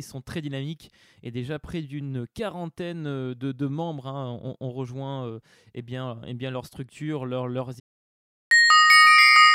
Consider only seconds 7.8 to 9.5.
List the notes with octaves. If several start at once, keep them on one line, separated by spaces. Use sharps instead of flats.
A#6
D#6
C#7
D7
C7
D#6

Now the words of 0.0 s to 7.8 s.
ils sont très dynamiques et déjà près d'une quarantaine euh, de, membres hein, ont, rejoint euh, eh bien, eh bien leur structure, leurs